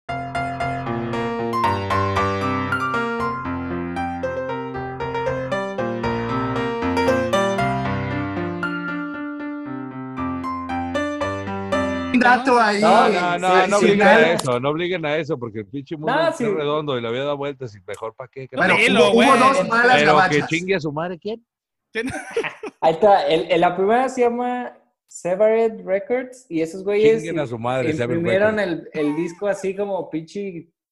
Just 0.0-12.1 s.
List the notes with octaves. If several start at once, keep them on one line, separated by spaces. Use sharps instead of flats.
F1 F5
F1 F5
F1 F5
A#2
A#3
A#2
C6
G2 A#5
G2 C6
G2 D6
C3 D6
C3
F6
D6
A#3
F1 C6
F2
F3
F2 G5
C3 C5
C5
C3 A#4
F1 G4
F1 A#4
A#4
F1 C5
G3 D5
A#2 C5
A#1 A#4
C3
A#3
F2
A#4
A#2 C5
G3 D5
C2 F5
G2
D4
F3
D4 F6
D4
D4
D4
C3
C3
F2 D6
F2 C6
F2 G5
D4 D5
G2 D5
G3
F2 D5